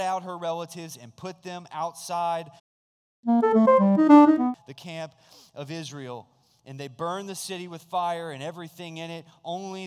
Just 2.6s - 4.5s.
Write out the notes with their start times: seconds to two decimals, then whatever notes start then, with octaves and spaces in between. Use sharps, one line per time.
3.26 A#3
3.42 A4
3.54 A3
3.67 C5
3.79 G3
3.97 D#4
4.09 D4
4.27 D#4
4.39 B3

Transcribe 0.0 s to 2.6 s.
out her relatives and put them outside